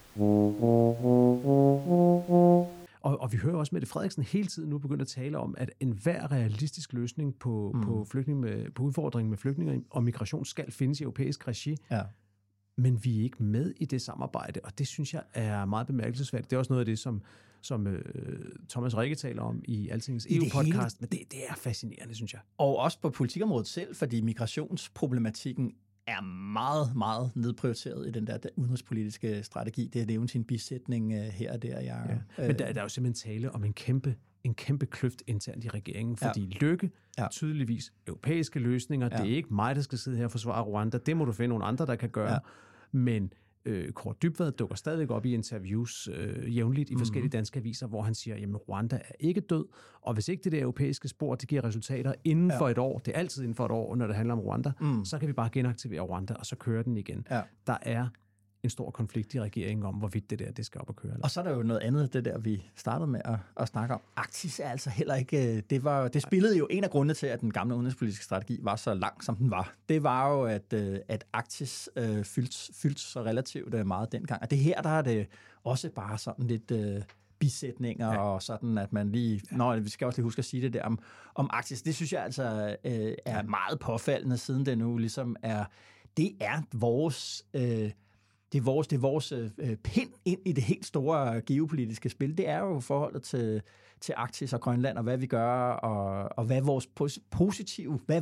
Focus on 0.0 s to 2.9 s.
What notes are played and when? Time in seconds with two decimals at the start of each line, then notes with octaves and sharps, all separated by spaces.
0.17 G#2
0.59 A#2
1.02 B2
1.44 C#3
1.87 F3
2.29 F3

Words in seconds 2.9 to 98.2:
Og, og vi hører også med det Frederiksen hele tiden nu begyndt at tale om, at enhver realistisk løsning på, mm. på, flygtning med, på udfordringen med flygtninge og migration skal findes i europæisk regi. Ja. Men vi er ikke med i det samarbejde, og det synes jeg er meget bemærkelsesværdigt. Det er også noget af det, som, som øh, Thomas Rikke taler om i Altingens EU-podcast, men det, det er fascinerende, synes jeg. Og også på politikområdet selv, fordi migrationsproblematikken er meget, meget nedprioriteret i den der udenrigspolitiske strategi. Det er nævnt sin bisætning øh, her og der. Jeg, Ja. Men der, der er jo simpelthen tale om en kæmpe, en kæmpe kløft internt i regeringen, fordi ja. Lykke Ja. tydeligvis europæiske løsninger. Ja. Det er ikke mig, der skal sidde her og forsvare Rwanda. Det må du finde nogle andre, der kan gøre. Ja. Men øh, Kåre Dybvad dukker stadigvæk op i interviews øh, jævnligt i forskellige danske aviser, hvor han siger, at Rwanda er ikke død, og hvis ikke det der europæiske spor, det giver resultater inden ja. for et år, det er altid inden for et år, når det handler om Rwanda, mm. så kan vi bare genaktivere Rwanda, og så kører den igen. Ja. Der er en stor konflikt i regeringen om, hvorvidt det der det skal op og køre. Eller? Og så er der jo noget andet, det der vi startede med at, at snakke om. Arktis er altså heller ikke... øh, Det, var, det spillede jo en af grundene til, at den gamle udenrigspolitiske strategi var så lang, som den var. Det var jo, at, øh, at Arktis øh, fyldte, fyldte så relativt øh, meget dengang. Og det her, der er det også bare sådan lidt... Øh, bisætninger ja. og sådan, at man lige... Ja. Nå, vi skal også lige huske at sige det der om, om Arktis. Det synes jeg altså øh, er meget påfaldende, siden det nu ligesom er... Det er vores... Øh, det er vores, det er vores øh, pind ind i det helt store geopolitiske spil. Det er jo forholdet til, til Arktis og Grønland, og hvad vi gør, og, og hvad vores pos- positive, hvad